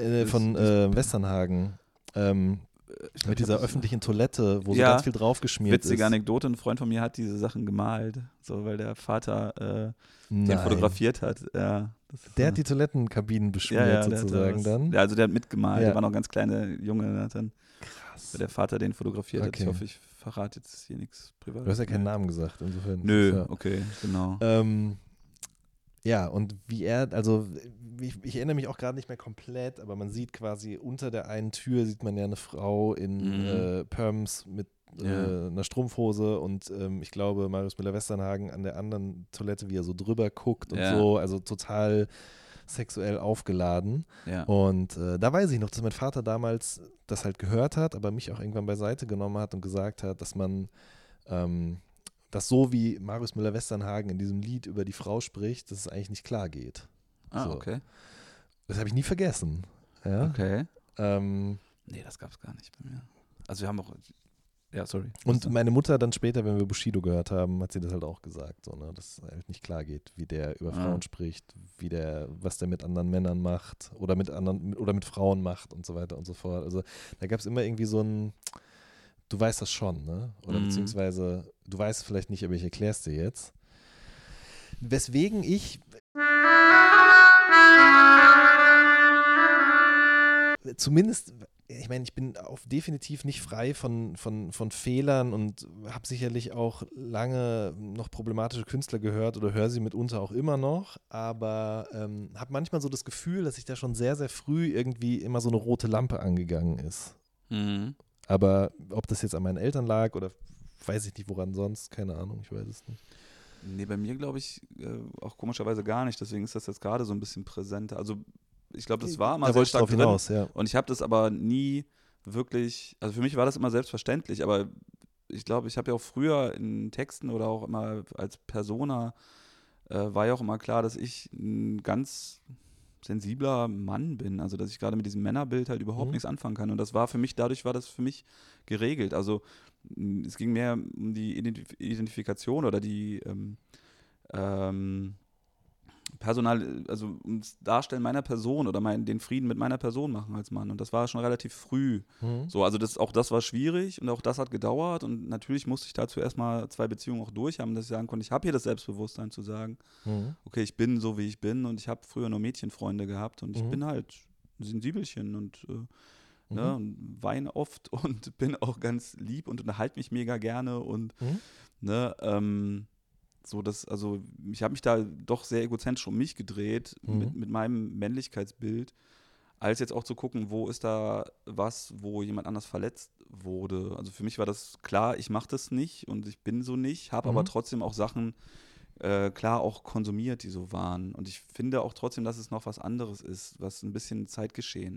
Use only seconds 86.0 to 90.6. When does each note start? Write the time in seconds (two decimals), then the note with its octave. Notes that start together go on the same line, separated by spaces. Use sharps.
86.18 D4
86.44 E4
86.71 F#4
86.92 G#4
86.97 F#4
87.51 E4
87.78 C#4
88.17 D4
88.27 C#4
88.37 D4
88.57 D4
88.84 D4
89.10 D4
89.37 E4
89.48 D4
89.58 C#4
89.68 D4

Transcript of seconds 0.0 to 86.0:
Äh, von äh, Westernhagen. Ähm, glaub, mit dieser öffentlichen Toilette, wo so Ja, ganz viel draufgeschmiert Witzige ist. Anekdote, ein Freund von mir hat diese Sachen gemalt, so weil der Vater äh, den fotografiert hat. Ja, Der so- hat die Toilettenkabinen beschmiert, ja, hat sozusagen dann. Ja, also der hat mitgemalt, Ja. der war noch ganz kleiner Junge, hat dann, Krass. weil der Vater den fotografiert hat. Okay. Ich hoffe, ich verrate jetzt hier nichts privat. Du hast ja keinen Namen gesagt, insofern. Nö, okay, genau. Ähm, ja, und wie er, also ich, ich erinnere mich auch gerade nicht mehr komplett, aber man sieht quasi unter der einen Tür sieht man ja eine Frau in Mhm. äh, Perms mit äh, Ja. einer Strumpfhose und ähm, ich glaube Marius Müller-Westernhagen an der anderen Toilette, wie er so drüber guckt und Ja. so, also total sexuell aufgeladen. ja. Und äh, da weiß ich noch, dass mein Vater damals das halt gehört hat, aber mich auch irgendwann beiseite genommen hat und gesagt hat, dass man ähm, das so wie Marius Müller-Westernhagen in diesem Lied über die Frau spricht, dass es eigentlich nicht klar geht. ah, so. okay. Das habe ich nie vergessen. Ja. Okay. Ähm, Nee, das gab es gar nicht bei mir. Also wir haben auch. Ja, sorry. und meine Mutter dann später, wenn wir Bushido gehört haben, hat sie das halt auch gesagt, so, ne, dass es halt nicht klar geht, wie der über Ah. Frauen spricht, wie der, was der mit anderen Männern macht oder mit anderen oder mit Frauen macht und so weiter und so fort. Also da gab es immer irgendwie so ein, du weißt das schon, ne? Oder Mhm. beziehungsweise du weißt es vielleicht nicht, aber ich erkläre es dir jetzt. Weswegen ich